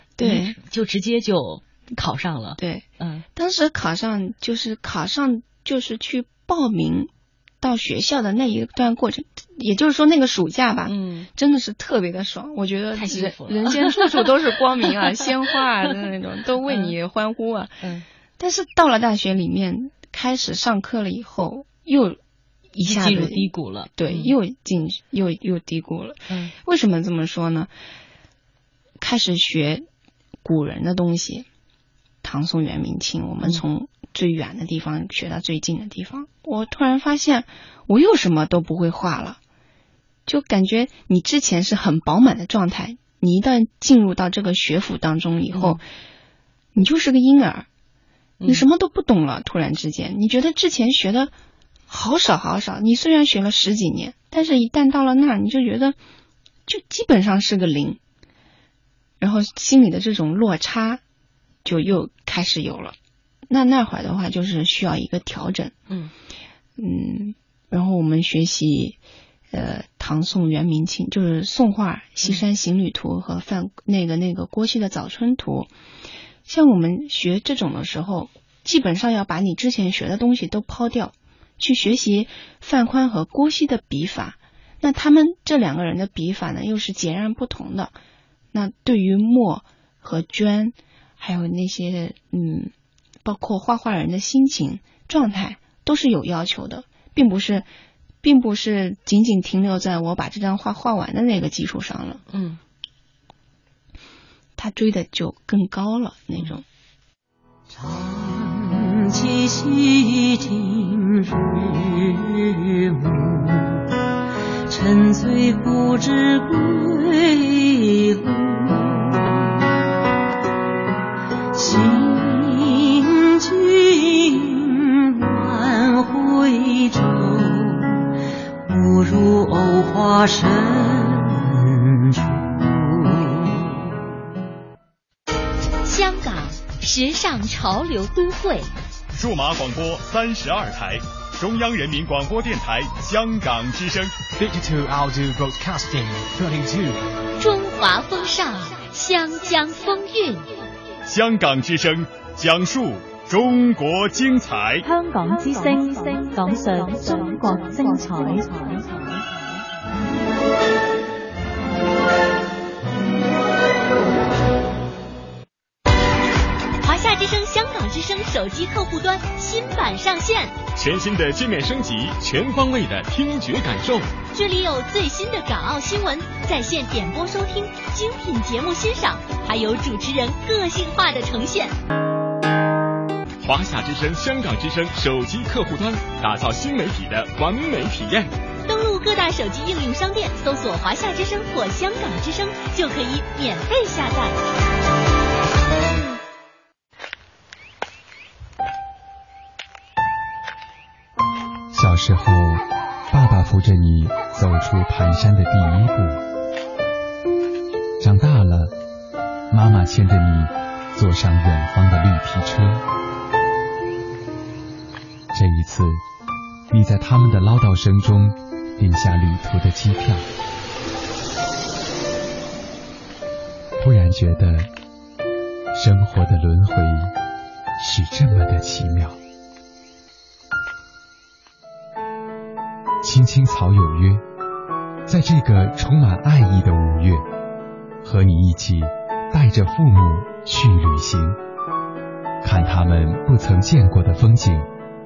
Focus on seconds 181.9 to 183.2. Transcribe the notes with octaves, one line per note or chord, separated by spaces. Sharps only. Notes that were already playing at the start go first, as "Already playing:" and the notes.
Already playing: D#3 G#3 C#4
D#3 G#3 D#4 G#4
G4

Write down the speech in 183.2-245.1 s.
华夏之声、香港之声手机客户端，打造新媒体的完美体验。登录各大手机应用商店，搜索“华夏之声”或“香港之声”，就可以免费下载。小时候，爸爸扶着你走出蹒跚的第一步；长大了，妈妈牵着你坐上远方的绿皮车。这一次，你在他们的唠叨声中订下旅途的机票，突然觉得生活的轮回是这么的奇妙。青青草有约，在这个充满爱意的五月，和你一起带着父母去旅行，看他们不曾见过的风景，